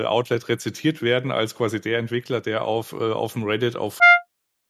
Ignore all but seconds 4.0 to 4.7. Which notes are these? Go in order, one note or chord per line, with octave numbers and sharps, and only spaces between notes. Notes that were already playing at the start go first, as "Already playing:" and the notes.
F5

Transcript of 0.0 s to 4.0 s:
Outlet rezitiert zitiert werden als quasi der Entwickler, der auf, äh, auf dem Reddit, auf,